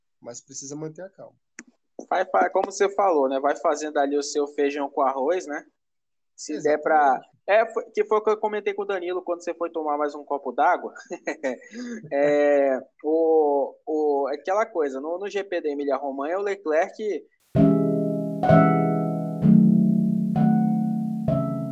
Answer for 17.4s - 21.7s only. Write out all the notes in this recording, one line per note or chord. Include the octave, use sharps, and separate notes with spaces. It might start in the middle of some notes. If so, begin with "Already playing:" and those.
C3 E3 G#3 C#4 E5
F#5
C3 E3 G#3 C#4 E5
D#3 F#3 A3 C4
D#3 F#3 A3 C4 F#5
C#3 E3 C4 E5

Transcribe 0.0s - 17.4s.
Mas precisa manter a calma. Vai, como você falou, né? Vai fazendo ali o seu feijão com arroz, né? Se Exatamente. der para. É, que foi o que eu comentei com o Danilo quando você foi tomar mais um copo d'água. é, o, o, aquela coisa, no, no GP da Emília Romanha, o Leclerc